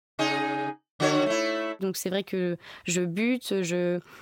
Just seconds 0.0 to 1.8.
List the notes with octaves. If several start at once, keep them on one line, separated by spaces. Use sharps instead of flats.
C#3 D#4 G#4
D3 F#4 C#5
A3 E4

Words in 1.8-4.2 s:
Donc c'est vrai que je bute, je,